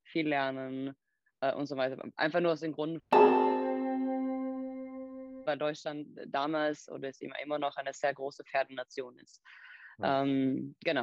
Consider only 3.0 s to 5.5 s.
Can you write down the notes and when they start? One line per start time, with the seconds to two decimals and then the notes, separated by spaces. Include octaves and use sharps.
3.12 C4 F#4 G#4 A#4 A5